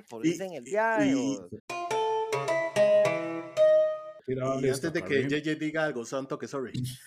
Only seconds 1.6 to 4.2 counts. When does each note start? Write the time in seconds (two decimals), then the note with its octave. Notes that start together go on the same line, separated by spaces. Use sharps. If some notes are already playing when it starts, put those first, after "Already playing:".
1.70 F4
1.91 A4
2.33 C#3
2.48 E4
2.76 G#3
3.05 E3
3.57 D#5